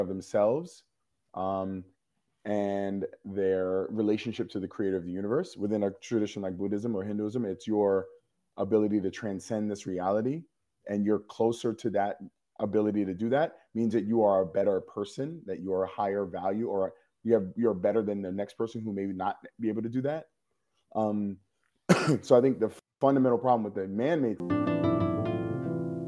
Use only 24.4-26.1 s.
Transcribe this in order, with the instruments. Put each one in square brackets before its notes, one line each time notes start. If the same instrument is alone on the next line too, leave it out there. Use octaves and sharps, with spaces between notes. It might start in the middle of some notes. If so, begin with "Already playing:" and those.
Already playing: [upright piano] F3 [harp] C4
[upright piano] A2 [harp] D4
[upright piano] E3 [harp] D4
[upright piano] B1 [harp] E4
[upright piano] B1 [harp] E4
[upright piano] A2
[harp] F4
[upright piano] E3
C3
E3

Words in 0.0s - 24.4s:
of themselves um, and their relationship to the creator of the universe. Within a tradition like Buddhism or Hinduism, it's your ability to transcend this reality, and you're closer to that ability to do that means that you are a better person, that you are a higher value, or you have you're better than the next person who may not be able to do that. Um, so I think the fundamental problem with the man-made